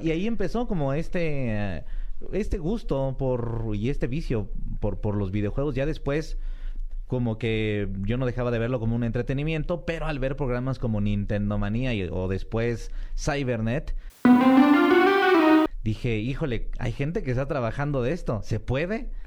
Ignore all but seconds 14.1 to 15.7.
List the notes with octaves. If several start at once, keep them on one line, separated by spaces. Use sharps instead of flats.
B3
C4
D4
F4
F#4
G4
F#4
E4
D#4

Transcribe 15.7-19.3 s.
dije, híjole, hay gente que está trabajando de esto, ¿se puede?